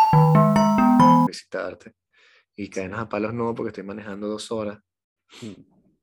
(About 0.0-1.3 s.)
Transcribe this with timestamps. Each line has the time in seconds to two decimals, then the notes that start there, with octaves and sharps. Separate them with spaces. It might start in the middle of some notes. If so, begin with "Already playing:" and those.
Already playing: A5
0.13 D#3
0.35 G#3
0.56 G#3 A#5
0.78 B3
1.00 E3 B5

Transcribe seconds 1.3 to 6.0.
visitarte. Y caernos a palos no, porque estoy manejando dos horas. Mm,